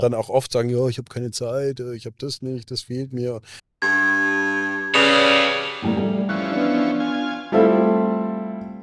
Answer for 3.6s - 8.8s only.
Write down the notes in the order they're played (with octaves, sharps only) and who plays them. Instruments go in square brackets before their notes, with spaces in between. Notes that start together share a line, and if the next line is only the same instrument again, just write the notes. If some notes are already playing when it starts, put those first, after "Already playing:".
[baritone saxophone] G2 [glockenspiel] G#6
[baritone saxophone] C#3 [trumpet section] G4 B4 D5 [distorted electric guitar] A4 F5 [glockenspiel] F7
[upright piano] A2 G3 A#3
G3 A3
[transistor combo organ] E3 F3 C#4 [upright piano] F#6
[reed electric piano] B3 D4
[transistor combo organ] F4 G#5
[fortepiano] G3 A3 C4 E4 F4 A4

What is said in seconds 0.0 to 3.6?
dann auch oft sagen, ja, ich habe keine Zeit, äh, ich habe das nicht, das fehlt mir.